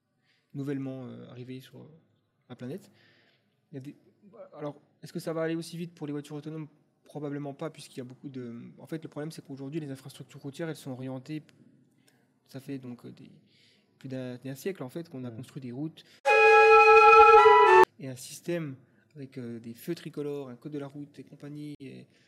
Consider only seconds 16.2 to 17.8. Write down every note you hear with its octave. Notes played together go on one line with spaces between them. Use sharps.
A4 C#5 G#5
G#4 B5
F#4 A5